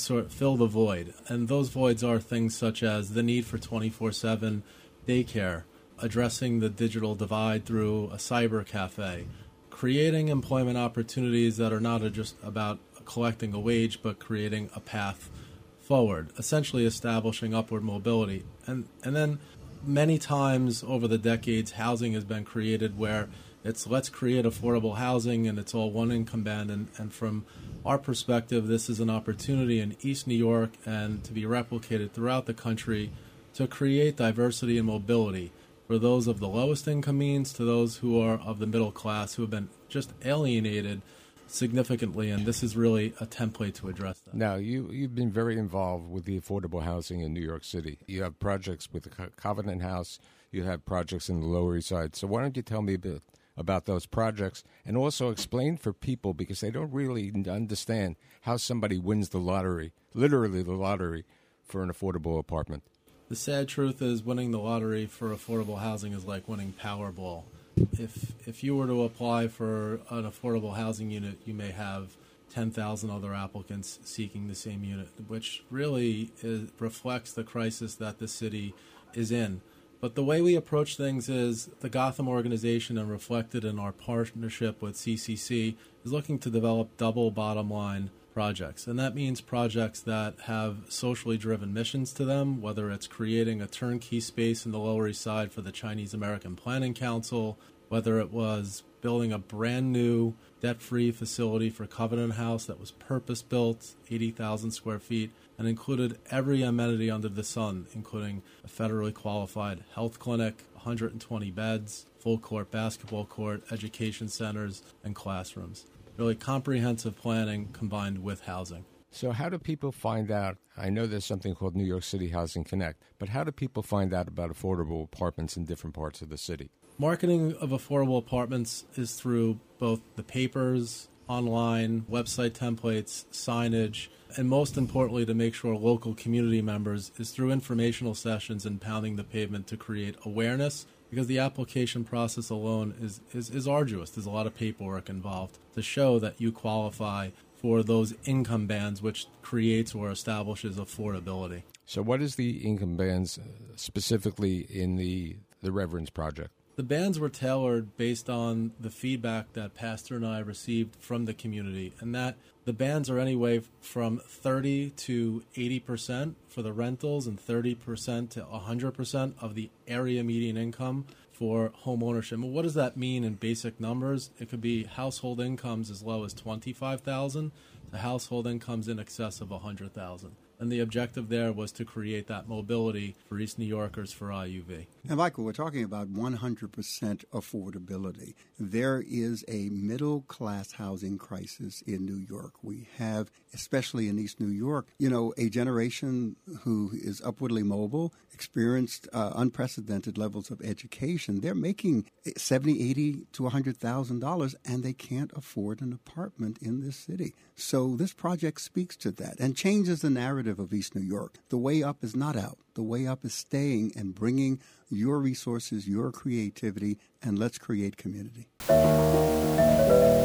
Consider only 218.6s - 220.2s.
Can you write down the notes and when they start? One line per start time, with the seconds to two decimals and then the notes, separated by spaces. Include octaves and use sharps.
218.69 D#2 C#5 E5
218.84 D#2
218.99 A#3
219.13 D#3
219.28 D#2
219.43 D#2
219.58 A#1 E5
219.69 A#1 D#5
219.79 C#5
219.87 G3 B4 D#5
220.02 A#2 C#5 E5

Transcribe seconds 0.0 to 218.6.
sort of fill the void. And those voids are things such as the need for 24 7 daycare, addressing the digital divide through a cyber cafe, creating employment opportunities that are not just about collecting a wage, but creating a path forward, essentially establishing upward mobility. And, and then many times over the decades, housing has been created where it's let's create affordable housing and it's all one income band. And, and from our perspective, this is an opportunity in East New York and to be replicated throughout the country to create diversity and mobility for those of the lowest income means to those who are of the middle class who have been just alienated significantly, and this is really a template to address that. Now, you, you've been very involved with the affordable housing in New York City. You have projects with the Covenant House, you have projects in the Lower East Side. So, why don't you tell me a bit about those projects and also explain for people because they don't really understand how somebody wins the lottery, literally the lottery, for an affordable apartment. The sad truth is, winning the lottery for affordable housing is like winning Powerball. If if you were to apply for an affordable housing unit, you may have 10,000 other applicants seeking the same unit, which really is, reflects the crisis that the city is in. But the way we approach things is the Gotham organization, and reflected in our partnership with CCC, is looking to develop double bottom line projects. And that means projects that have socially driven missions to them, whether it's creating a turnkey space in the Lower East Side for the Chinese American Planning Council, whether it was building a brand new debt free facility for Covenant House that was purpose built, 80,000 square feet, and included every amenity under the sun, including a federally qualified health clinic, 120 beds, full court basketball court, education centers, and classrooms. Really comprehensive planning combined with housing. So, how do people find out? I know there's something called New York City Housing Connect, but how do people find out about affordable apartments in different parts of the city? Marketing of affordable apartments is through both the papers, online, website templates, signage, and most importantly, to make sure local community members is through informational sessions and pounding the pavement to create awareness because the application process alone is, is, is arduous. There's a lot of paperwork involved to show that you qualify for those income bands, which creates or establishes affordability. So, what is the income bands uh, specifically in the the Reverend's project? The bands were tailored based on the feedback that Pastor and I received from the community, and that the bands are anyway from 30 to 80% for the rentals and 30% to 100% of the area median income for home ownership. what does that mean in basic numbers? It could be household incomes as low as 25,000 to household incomes in excess of 100,000. And the objective there was to create that mobility for East New Yorkers for IUV. And Michael, we're talking about 100% affordability. There is a middle class housing crisis in New York. We have, especially in East New York, you know, a generation who is upwardly mobile, experienced uh, unprecedented levels of education. They're making 70, 80 to $100,000 and they can't afford an apartment in this city. So this project speaks to that and changes the narrative narrative of East New York. The way up is not out. The way up is staying and bringing your resources, your creativity, and let's create community.